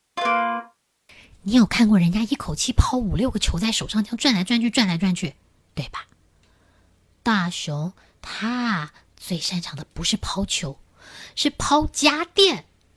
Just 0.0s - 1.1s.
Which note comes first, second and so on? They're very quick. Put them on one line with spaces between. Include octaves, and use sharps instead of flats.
F4 B4 A#3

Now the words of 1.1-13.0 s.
你有看过人家一口气抛五六个球在手上，这样转来转去，转来转去，对吧？大熊他最擅长的不是抛球，是抛家电。